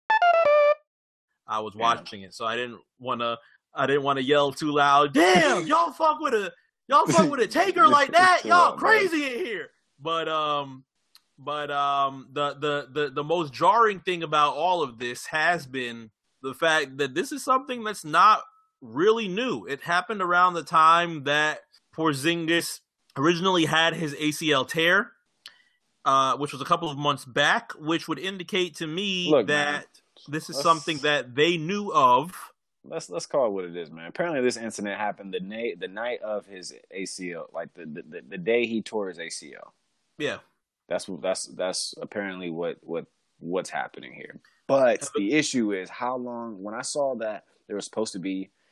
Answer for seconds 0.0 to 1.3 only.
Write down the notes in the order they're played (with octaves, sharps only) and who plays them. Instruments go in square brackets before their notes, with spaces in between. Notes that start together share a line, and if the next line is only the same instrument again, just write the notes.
[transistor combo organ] A5
F5
E5
D5